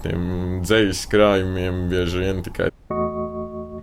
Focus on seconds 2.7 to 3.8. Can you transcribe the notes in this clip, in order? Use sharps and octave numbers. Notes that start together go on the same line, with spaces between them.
E2 A3 F#4 D#5 C#6